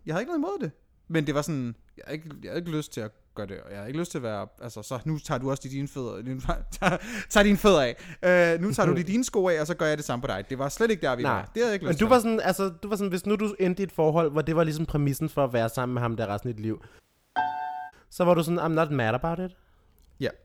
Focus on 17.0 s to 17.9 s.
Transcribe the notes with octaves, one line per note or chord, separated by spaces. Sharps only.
F#5 A5 G6